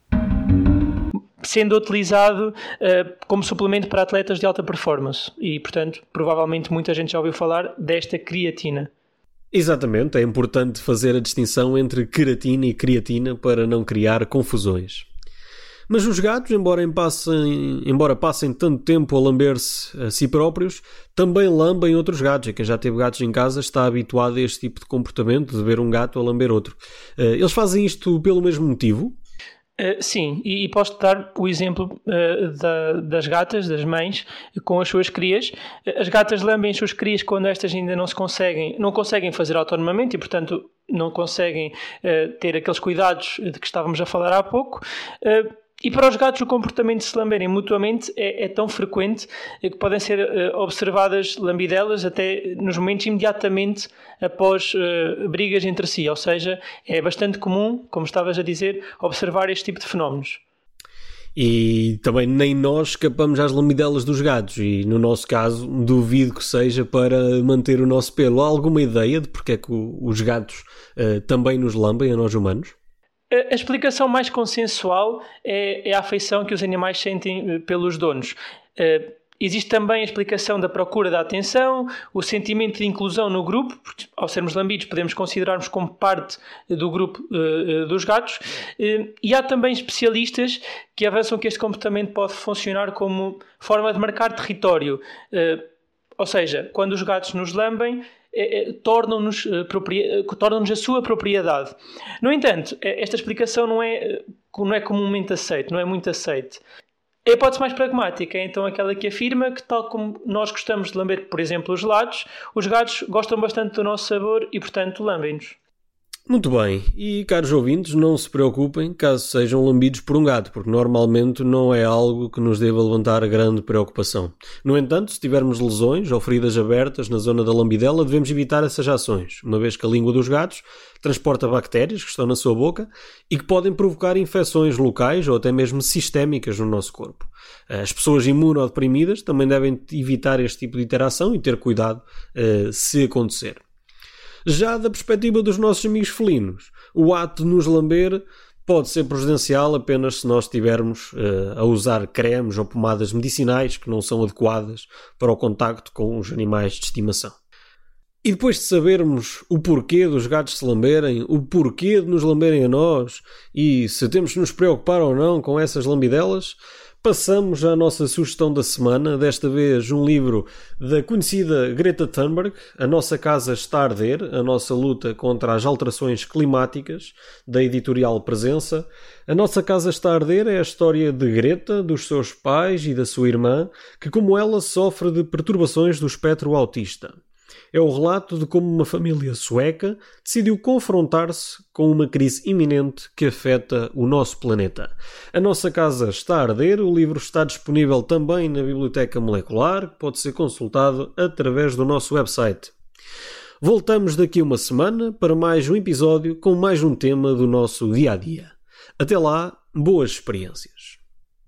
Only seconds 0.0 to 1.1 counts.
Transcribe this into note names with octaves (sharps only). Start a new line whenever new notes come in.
G#3
C4
F#2
D4
D#4
D#4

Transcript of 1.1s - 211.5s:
sendo utilizado eh, como suplemento para atletas de alta performance e, portanto, provavelmente muita gente já ouviu falar desta creatina. Exatamente, é importante fazer a distinção entre queratina e creatina para não criar confusões. Mas os gatos, embora passem, embora passem tanto tempo a lamber-se a si próprios, também lambem outros gatos. E quem já teve gatos em casa está habituado a este tipo de comportamento, de ver um gato a lamber outro. Eh, Eles fazem isto pelo mesmo motivo? Uh, sim, e, e posso dar o exemplo uh, da- das gatas, das mães, com as suas crias. Uh, As gatas lambem as suas crias quando estas ainda não se conseguem, não conseguem fazer autonomamente e, portanto, não conseguem uh, ter aqueles cuidados de que estávamos a falar há pouco. Uh, e para os gatos, o comportamento de se lamberem mutuamente é, é tão frequente eh, que podem ser eh, observadas lambidelas até nos momentos imediatamente após eh, brigas entre si. Ou seja, é bastante comum, como estavas a dizer, observar este tipo de fenómenos. E também nem nós escapamos às lamidelas dos gatos, e no nosso caso, duvido que seja para manter o nosso pelo. Há alguma ideia de porque é que os gatos eh, também nos lambem a nós humanos? A explicação mais consensual é, é a afeição que os animais sentem eh, pelos donos. Eh, Existe também a explicação da procura da atenção, o sentimento de inclusão no grupo, porque ao sermos lambidos podemos considerar-nos como parte do grupo eh, dos gatos, e há também especialistas que avançam que este comportamento pode funcionar como forma de marcar território. Ou seja, quando os gatos nos lambem, eh, eh, tornam-nos eh, tornam-nos a sua propriedade. No entanto, eh, esta explicação não é, eh, não é comumente aceita, não é muito aceite. A hipótese mais pragmática é então aquela que afirma que, tal como nós gostamos de lamber, por exemplo, os gelados, os gatos gostam bastante do nosso sabor e, portanto, lambem-nos. Muito bem, e caros ouvintes, não se preocupem caso sejam lambidos por um gato, porque normalmente não é algo que nos deva levantar grande preocupação. No entanto, se tivermos lesões ou feridas abertas na zona da lambidela, devemos evitar essas ações, uma vez que a língua dos gatos transporta bactérias que estão na sua boca e que podem provocar infecções locais ou até mesmo sistémicas no nosso corpo. As pessoas imunodeprimidas também devem evitar este tipo de interação e ter cuidado uh, se acontecer. Já da perspectiva dos nossos amigos felinos, o ato de nos lamber pode ser prejudicial apenas se nós estivermos uh, a usar cremes ou pomadas medicinais que não são adequadas para o contacto com os animais de estimação. E depois de sabermos o porquê dos gatos se lamberem, o porquê de nos lamberem a nós e se temos de nos preocupar ou não com essas lambidelas, Passamos à nossa sugestão da semana, desta vez um livro da conhecida Greta Thunberg, A Nossa Casa Está a Arder, a nossa luta contra as alterações climáticas, da editorial Presença. A Nossa Casa Está a Arder é a história de Greta, dos seus pais e da sua irmã, que como ela sofre de perturbações do espectro autista é o relato de como uma família sueca decidiu confrontar-se com uma crise iminente que afeta o nosso planeta. A nossa casa está a arder, o livro está disponível também na Biblioteca Molecular, que pode ser consultado através do nosso website. Voltamos daqui uma semana para mais um episódio com mais um tema do nosso dia a dia. Até lá, boas experiências.